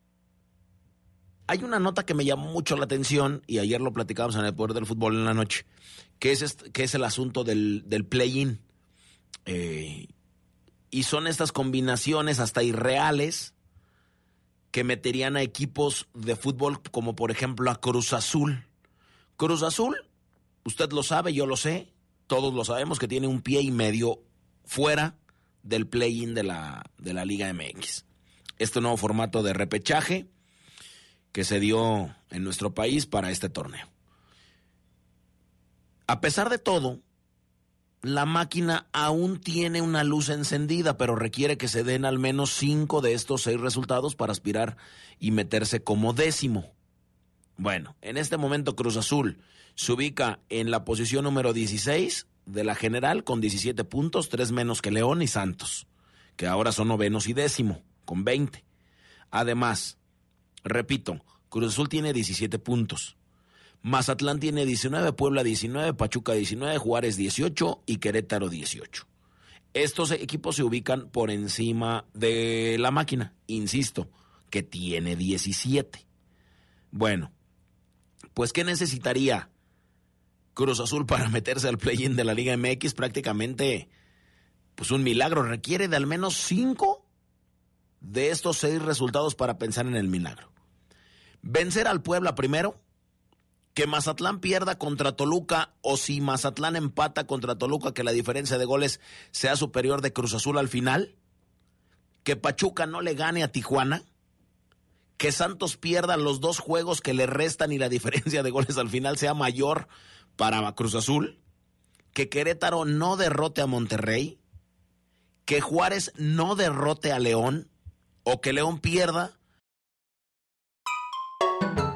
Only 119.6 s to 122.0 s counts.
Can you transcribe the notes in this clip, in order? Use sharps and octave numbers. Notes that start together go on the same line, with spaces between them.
B5 D#6 D7 D#7
C6
F#4 C#5 E5 A#5 C#6
E3 G3 F#6
F2 C#3 A5 E6